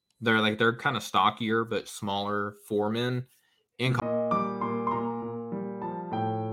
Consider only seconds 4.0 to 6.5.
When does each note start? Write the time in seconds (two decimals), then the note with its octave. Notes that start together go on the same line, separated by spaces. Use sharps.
4.02 A#2 D#5
4.31 G3 D6
4.61 A#2 C6
4.87 C6
4.91 A#2 A#5
5.22 A#2
5.52 G3
5.82 F3 A5
6.12 A2 G5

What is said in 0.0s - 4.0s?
they're like they're kind of stockier but smaller foremen in mm-hmm.